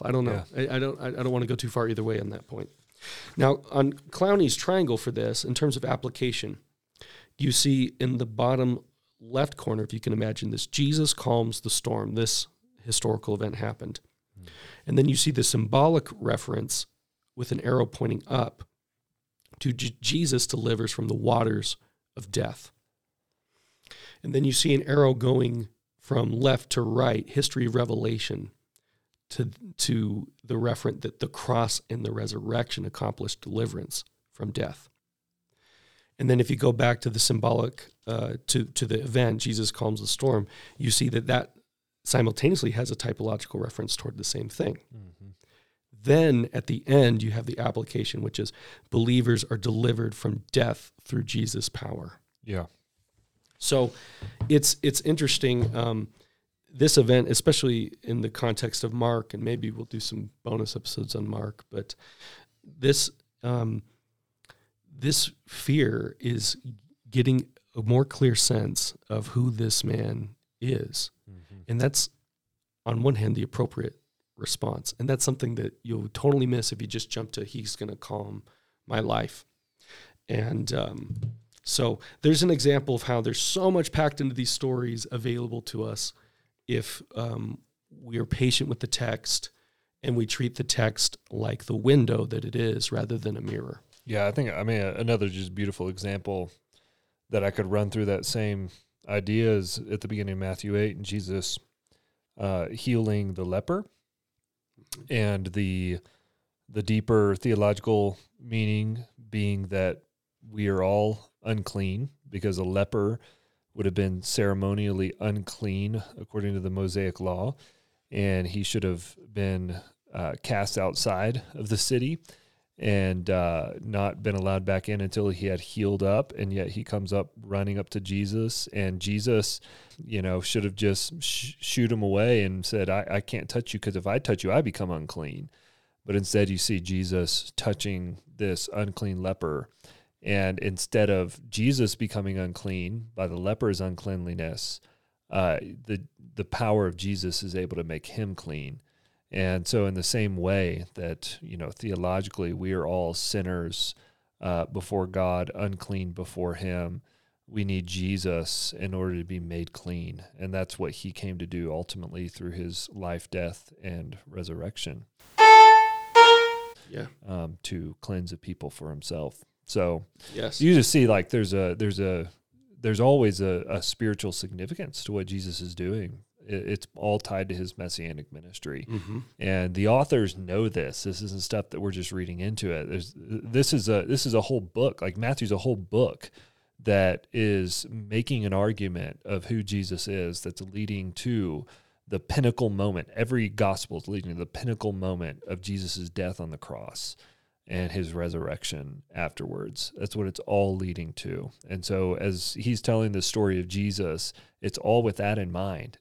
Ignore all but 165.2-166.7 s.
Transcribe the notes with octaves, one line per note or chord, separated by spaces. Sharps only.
A4
A#4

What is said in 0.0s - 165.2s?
I don't know. Yeah. I, I, don't. I, I don't want to go too far either way on that point. Now, on Clowney's triangle for this, in terms of application, you see in the bottom left corner, if you can imagine this, Jesus calms the storm. This historical event happened. Mm. And then you see the symbolic reference with an arrow pointing up to J- Jesus delivers from the waters of death. And then you see an arrow going from left to right, history of revelation, to, to the referent that the cross and the resurrection accomplished deliverance from death. And then if you go back to the symbolic, uh, to, to the event, Jesus calms the storm, you see that that simultaneously has a typological reference toward the same thing. Mm-hmm. Then at the end, you have the application, which is believers are delivered from death through Jesus' power. Yeah. So it's it's interesting. Um, this event, especially in the context of Mark, and maybe we'll do some bonus episodes on Mark, but this um, this fear is getting a more clear sense of who this man is and that's on one hand the appropriate response. And that's something that you'll totally miss if you just jump to he's going to calm my life. And um, so there's an example of how there's so much packed into these stories available to us if um, we are patient with the text and we treat the text like the window that it is rather than a mirror. Yeah, I think, I mean, another just beautiful example that I could run through that same ideas at the beginning of Matthew 8 and Jesus uh, healing the leper and the the deeper theological meaning being that we are all unclean because a leper would have been ceremonially unclean according to the Mosaic law and he should have been uh, cast outside of the city and uh, not been allowed back in until he had healed up. And yet he comes up running up to Jesus, and Jesus, you know, should have just sh- shoot him away and said, I, I can't touch you because if I touch you, I become unclean. But instead, you see Jesus touching this unclean leper. And instead of Jesus becoming unclean by the leper's uncleanliness, uh, the the power of Jesus is able to make him clean. And so, in the same way that, you know, theologically, we are all sinners uh, before God, unclean before Him, we need Jesus in order to be made clean. And that's what He came to do ultimately through His life, death, and resurrection.